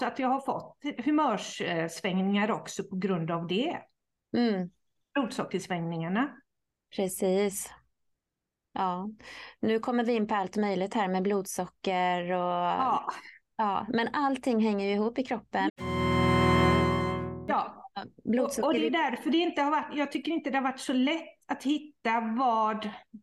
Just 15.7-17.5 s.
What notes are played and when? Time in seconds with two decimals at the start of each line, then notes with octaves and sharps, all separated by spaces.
15.83 E2 B2 F#3 C6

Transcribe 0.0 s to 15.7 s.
Att jag har fått humörsvängningar också på grund av det. Mm. Blodsockersvängningarna. Precis. Ja, nu kommer vi in på allt möjligt här med blodsocker och... Ja. Ja, men allting hänger ju ihop i kroppen.